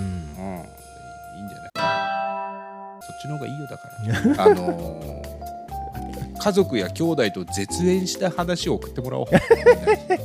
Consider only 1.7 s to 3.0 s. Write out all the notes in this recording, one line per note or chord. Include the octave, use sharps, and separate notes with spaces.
G3 E5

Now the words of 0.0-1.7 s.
いいんじゃない？